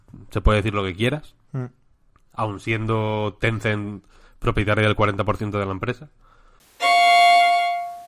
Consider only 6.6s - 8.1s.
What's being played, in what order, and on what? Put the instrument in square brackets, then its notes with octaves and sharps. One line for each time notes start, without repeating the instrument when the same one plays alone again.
[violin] F5 C#6